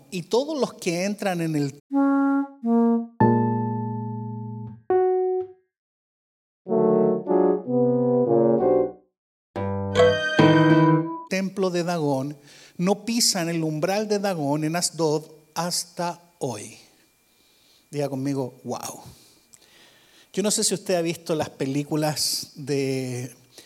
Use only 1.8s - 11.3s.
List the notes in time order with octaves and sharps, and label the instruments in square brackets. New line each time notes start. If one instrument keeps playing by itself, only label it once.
[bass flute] C#4
A#3
[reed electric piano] A#2 G#3 A5
F#4
[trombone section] D3 D#3 F#3 G#3 A3
F#3 G#3 D4 F4 F#4 G#4
C3 B3
A#2 C#3
B1 D4 F#4 G4 C5
[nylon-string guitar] G2
[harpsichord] B4 C#5 E5 [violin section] D#5 G6
[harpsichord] A2 [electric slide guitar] D#3 E3 [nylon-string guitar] E4
[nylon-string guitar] E4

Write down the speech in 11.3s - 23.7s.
templo de Dagón no pisan el umbral de Dagón en Asdod hasta hoy. Diga conmigo, wow. Yo no sé si usted ha visto las películas de